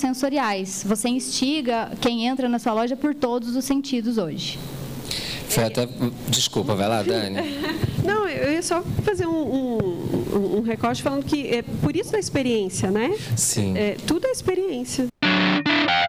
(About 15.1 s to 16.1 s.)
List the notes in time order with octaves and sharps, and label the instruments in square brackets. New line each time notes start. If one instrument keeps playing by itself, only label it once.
[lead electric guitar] F#3 D4
D4 E4
F5 G5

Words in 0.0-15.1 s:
sensoriais. Você instiga quem entra na sua loja por todos os sentidos hoje. Foi até... Desculpa, vai lá, Dani. Não, eu ia só fazer um, um, um recorte falando que é por isso da experiência, né? Sim. É, tudo é experiência